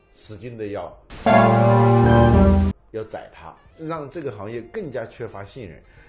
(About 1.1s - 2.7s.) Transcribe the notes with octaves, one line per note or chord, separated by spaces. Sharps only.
A#2 G3 A3 C#5 F5
D2 G6
B1 E2 G3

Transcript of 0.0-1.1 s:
使劲的要